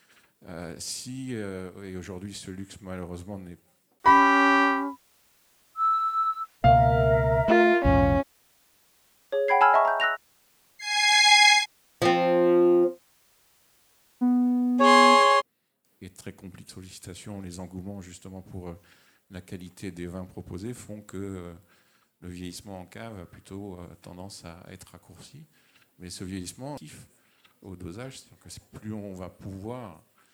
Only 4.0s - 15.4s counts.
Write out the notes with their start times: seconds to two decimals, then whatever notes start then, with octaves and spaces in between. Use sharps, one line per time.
4.06 C#4 G4 B5
5.78 E6
6.64 C#2 B2 A#3 A#4 E5 F5
7.48 A3 F4
7.85 A#1 E2 G#2 C#4
9.32 G#4 C#5
9.48 F#5 G5 B5 G#6 C7
9.61 G#5 A5 B5 E6 F6 G#6
9.73 D#5 E5 A5 C#6
9.85 A#5 G6
10.00 E6 F#6 A#6 F7
10.77 G#5 G#6 C7
12.02 F3 C4
14.21 B3
14.80 G#4 C#5 C6